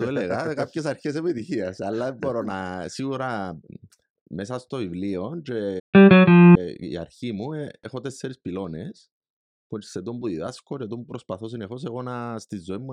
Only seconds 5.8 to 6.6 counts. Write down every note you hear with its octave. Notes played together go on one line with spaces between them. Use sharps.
G3
F#3
F3